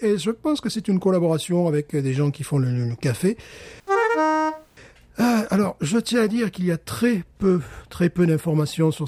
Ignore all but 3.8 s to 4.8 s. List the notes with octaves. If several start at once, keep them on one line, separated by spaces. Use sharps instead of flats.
G4
A#4
A4
A#4
D#4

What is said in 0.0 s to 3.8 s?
Et je pense que c'est une collaboration avec des gens qui font le, le café.